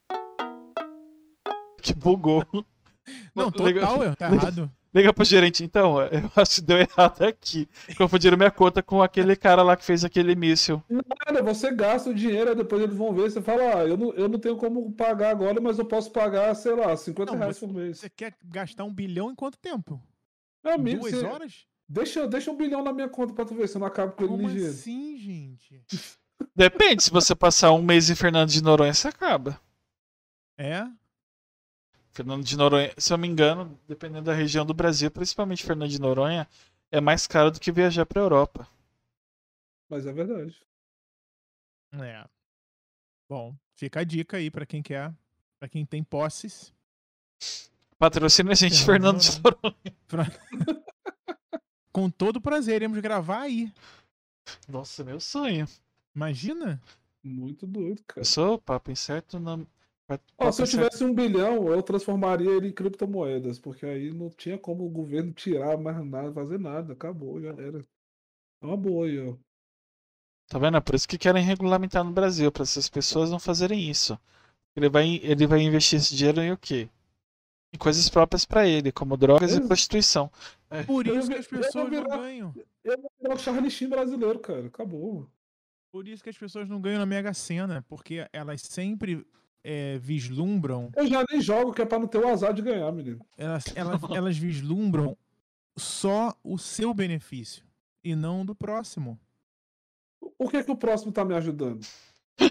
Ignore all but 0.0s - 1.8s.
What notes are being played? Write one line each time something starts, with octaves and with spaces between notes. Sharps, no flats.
F#4 A4
B3 E4 A#4
D#4 E5
G#4 F#5 G#5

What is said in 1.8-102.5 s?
que bugou. Não, Liga- total, eu, tá errado. Liga pro gerente, então, eu acho que deu errado aqui. Confundiram minha conta com aquele cara lá que fez aquele míssil. Cara, você gasta o dinheiro, aí depois eles vão ver. Você fala, ah, eu não, eu não tenho como pagar agora, mas eu posso pagar, sei lá, 50 Não, reais por mês. Você quer gastar um bilhão em quanto tempo? Meu Em amigo, Duas você- horas? deixa, deixa um bilhão na minha conta pra tu ver se eu não acabo com ele Como ligeiro. assim, gente? Depende, se você passar um mês em Fernando de Noronha, você acaba. É? Fernando de Noronha, se eu me engano, dependendo da região do Brasil, principalmente Fernando de Noronha, é mais caro do que viajar pra Europa. Mas é verdade. É. Bom, fica a dica aí pra quem quer, pra quem tem posses. Patrocina a gente, Fernando Fernando de Noronha. Com todo prazer, iremos gravar aí. Nossa, meu sonho. Imagina? Muito doido, cara. Eu sou papo incerto na. Papo se eu tivesse um bilhão, eu transformaria ele em criptomoedas, porque aí não tinha como o governo tirar mais nada, fazer nada. Acabou, já era. É uma boa aí, ó. Tá vendo? É por isso que querem regulamentar no Brasil, pra essas pessoas não fazerem isso. Ele vai, ele vai investir esse dinheiro em o quê? Em coisas próprias pra ele, como drogas e Ex- prostituição. Por Eu isso que as pessoas não virar- ganham. Eu vou virar o Charlie Sheen brasileiro, cara. Acabou. Por isso que as pessoas não ganham na Mega Sena, porque elas sempre é, vislumbram, Eu já nem jogo, que é pra não ter o azar de ganhar, menino. elas, elas, elas vislumbram só o seu benefício e não o do próximo. O que é que o próximo tá me ajudando?